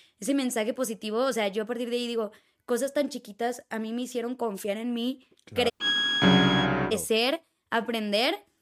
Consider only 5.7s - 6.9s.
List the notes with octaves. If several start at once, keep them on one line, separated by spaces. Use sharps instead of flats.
G#6
C2 C#3 F#3 D4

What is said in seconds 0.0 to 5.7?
ese mensaje positivo. O sea, yo a partir de ahí digo, cosas tan chiquitas a mí me hicieron confiar en mí, Claro.